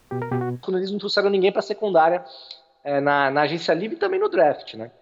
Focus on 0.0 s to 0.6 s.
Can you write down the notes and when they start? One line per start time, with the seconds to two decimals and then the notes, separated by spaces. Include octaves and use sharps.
0.11 B2 G4
0.22 A#4
0.32 B2 G4
0.41 F#4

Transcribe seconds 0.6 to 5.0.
quando eles não trouxeram ninguém pra secundária é, na, na, agência livre e também no draft, né?